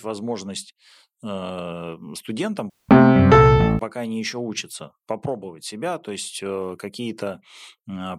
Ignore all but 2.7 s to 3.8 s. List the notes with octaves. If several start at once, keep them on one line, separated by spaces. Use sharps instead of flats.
C3 A3 B3
F#2 G3
C2 A#2 A4
A1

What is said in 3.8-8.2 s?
пока они еще учатся, попробовать себя, то есть э, какие-то э,